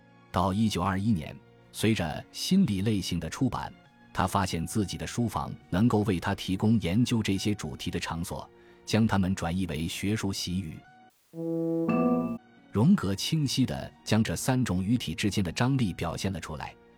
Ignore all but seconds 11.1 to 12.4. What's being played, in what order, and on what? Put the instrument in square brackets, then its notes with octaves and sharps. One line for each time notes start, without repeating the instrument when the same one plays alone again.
[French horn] E3
[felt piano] A#1 D6 E7 [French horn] B3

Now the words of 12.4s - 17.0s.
荣格清晰地将这三种语体之间的张力表现了出来。